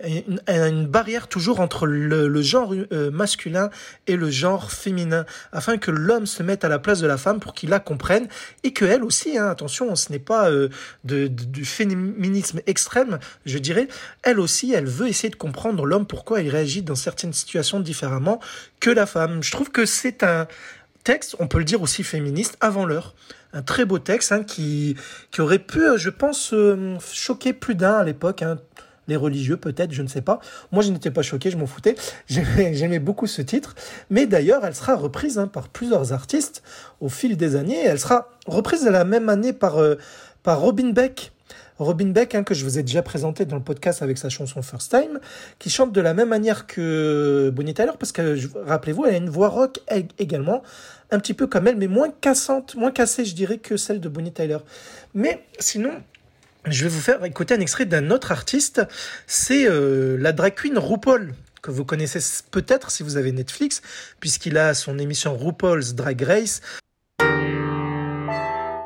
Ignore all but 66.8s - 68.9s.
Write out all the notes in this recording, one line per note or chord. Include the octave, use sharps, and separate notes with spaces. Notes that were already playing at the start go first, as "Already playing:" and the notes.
E2 D3 G4 A#4
E5 A5